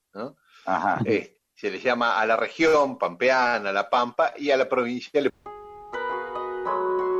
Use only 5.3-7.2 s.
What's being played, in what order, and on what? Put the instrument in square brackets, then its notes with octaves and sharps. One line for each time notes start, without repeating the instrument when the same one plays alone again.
[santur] G#4
B3 A#4 B4 B5
F#4 G#4 F5
D#5 C#6
F#3 G#3 A3 B5
F#4 C6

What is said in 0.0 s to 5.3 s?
¿no? Ajá. Eh, se le llama a la región pampeana, la Pampa, y a la provincia le